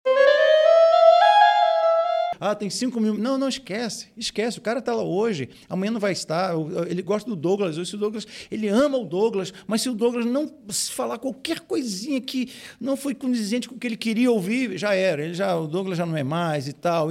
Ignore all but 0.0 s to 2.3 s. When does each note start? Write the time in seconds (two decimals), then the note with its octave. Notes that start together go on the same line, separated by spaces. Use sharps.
0.06 C5
0.16 C#5
0.27 D5
0.38 D#5
0.65 E5
0.93 F5
1.02 E5
1.11 F5
1.22 G#5
1.41 F5
1.62 E5
1.83 E5
2.04 F5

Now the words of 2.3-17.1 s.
Ah, tem 5 mil. Não, não, esquece. Esquece. O cara está lá hoje, amanhã não vai estar. Ele gosta do Douglas. Hoje, o Douglas, ele ama o Douglas, mas se o Douglas não falar qualquer coisinha que não foi condizente com o que ele queria ouvir, já era. Ele já, o Douglas já não é mais e tal.